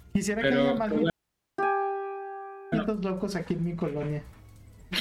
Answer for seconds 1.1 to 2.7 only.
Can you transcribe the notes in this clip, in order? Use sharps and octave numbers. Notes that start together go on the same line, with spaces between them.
G4 G#5